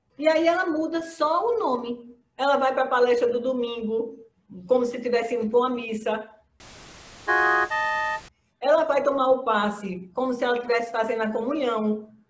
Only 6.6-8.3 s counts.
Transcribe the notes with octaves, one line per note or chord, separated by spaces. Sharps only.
F4 F#4 G#4 D#5 G#5
D#5 A5